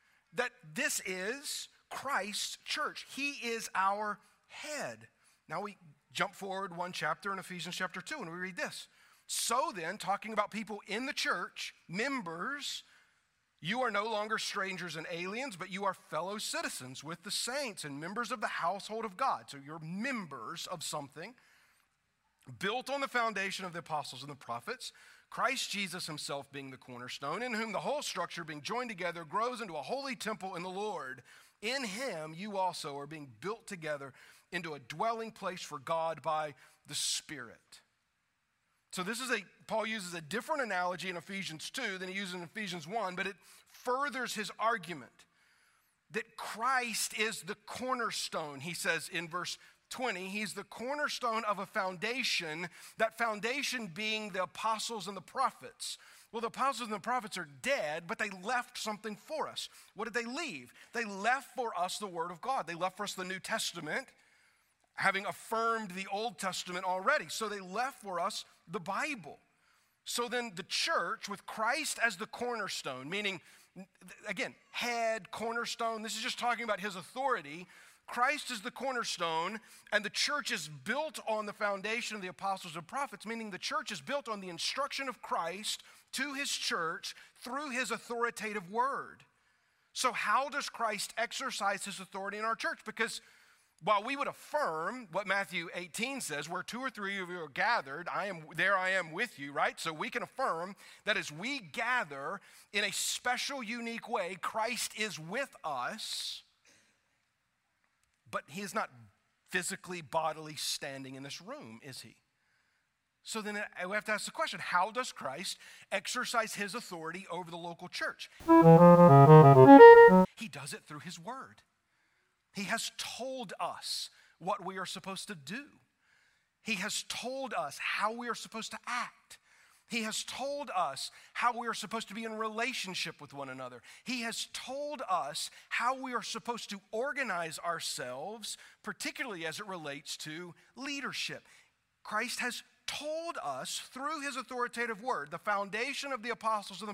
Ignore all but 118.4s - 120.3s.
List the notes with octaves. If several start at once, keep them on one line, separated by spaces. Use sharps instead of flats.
E4
E3
F3
F3
C#3
D#3
C#3
C3
C#4
A#4
A#4
F#3